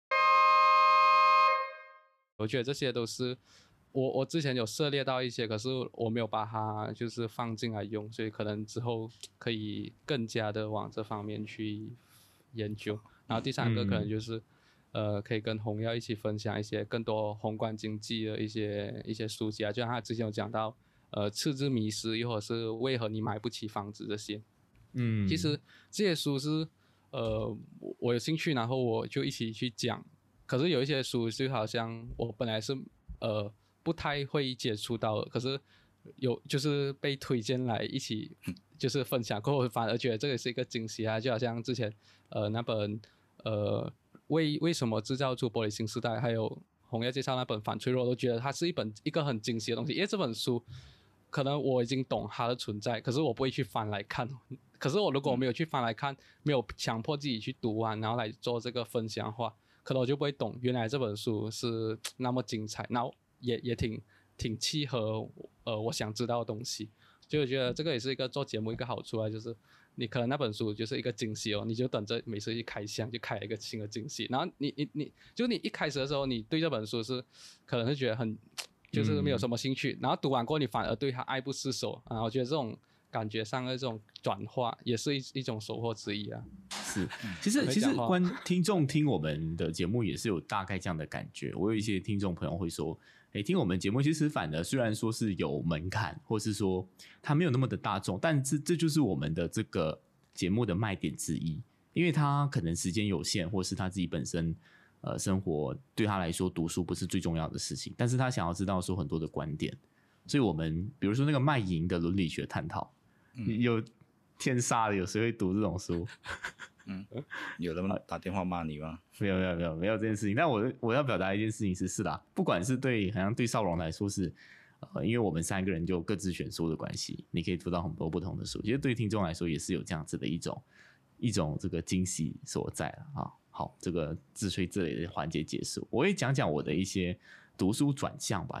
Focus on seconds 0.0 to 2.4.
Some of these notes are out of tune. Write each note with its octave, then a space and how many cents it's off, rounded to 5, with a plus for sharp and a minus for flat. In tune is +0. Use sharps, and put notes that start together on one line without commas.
C5 +30 D#5 +0